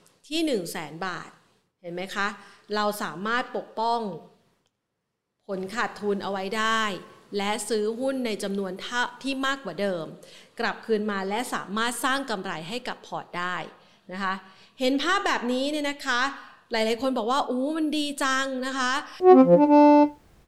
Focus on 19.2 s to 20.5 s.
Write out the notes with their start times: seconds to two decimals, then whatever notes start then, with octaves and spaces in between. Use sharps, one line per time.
19.21 F#4
19.32 C4
19.44 F3
19.55 D4
19.67 D4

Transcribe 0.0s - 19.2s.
ที่หนึ่งแสนบาทเห็นไหมคะเราสามารถปกป้องผลขาดทุนเอาไว้ได้และซื้อหุ้นในจำนวนที่มากกว่าเดิมกลับคืนมาและสามารถสร้างกำไรให้กับพอร์ตได้นะคะเห็นภาพแบบนี้เนี่ยนะคะหลายๆคนบอกว่าอู้มันดีจังนะคะ